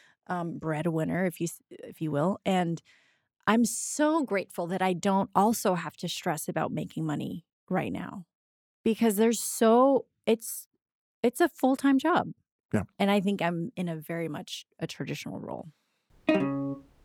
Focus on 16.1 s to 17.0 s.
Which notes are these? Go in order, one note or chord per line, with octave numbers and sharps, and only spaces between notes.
D#4
G3
C#3